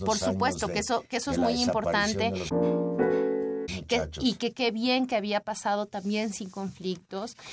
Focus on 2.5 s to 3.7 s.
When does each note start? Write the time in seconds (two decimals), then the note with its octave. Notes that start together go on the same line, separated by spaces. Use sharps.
2.51 C#3 F3 A#3 D4
2.98 A3 C#4 F#4 B4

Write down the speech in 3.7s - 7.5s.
que- y que qué bien que había pasado también sin conflictos